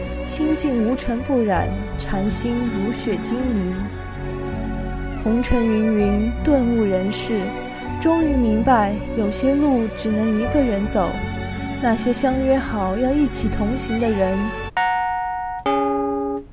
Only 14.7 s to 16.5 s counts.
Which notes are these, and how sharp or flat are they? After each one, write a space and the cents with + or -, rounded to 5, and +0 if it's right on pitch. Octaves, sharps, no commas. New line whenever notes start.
F#5 -15 A#5 +0
C#4 +20 G#4 -25